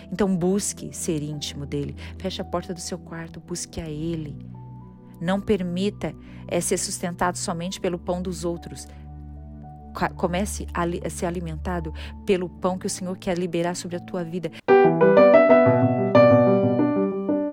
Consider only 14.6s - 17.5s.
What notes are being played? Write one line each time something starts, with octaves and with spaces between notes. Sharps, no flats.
B3 G4
E3
G3 B4
B3 D5
D4 E5
B3 E5
B2
B2
G3
B2 D5
B2
G3
B2
D4
G3
G3
D4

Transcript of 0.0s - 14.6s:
Então busque ser íntimo dele. Feche a porta do seu quarto, busque a Ele. Não permita é, ser sustentado somente pelo pão dos outros. Comece a, ser alimentado pelo pão que o Senhor quer liberar sobre a tua vida.